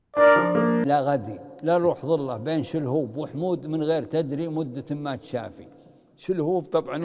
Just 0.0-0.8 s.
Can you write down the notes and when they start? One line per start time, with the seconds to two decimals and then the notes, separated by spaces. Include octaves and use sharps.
0.17 D4 A#4 D5
0.36 F3
0.55 A#3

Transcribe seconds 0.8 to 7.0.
لا غدي لا روح ظله بين شلهوب وحمود من غير تدري مدة ما تشافي. شلهوب طبعا